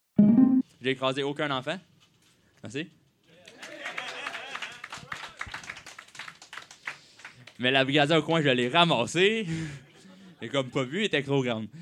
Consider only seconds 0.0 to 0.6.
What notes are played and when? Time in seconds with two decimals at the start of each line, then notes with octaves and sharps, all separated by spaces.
0.19 G#3
0.28 A#3
0.37 C4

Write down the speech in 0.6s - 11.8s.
J'ai écrasé aucun enfant. Merci. Mais la brigadière au coin, je l'ai ramassée. Et comme pas vu, elle était trop grande.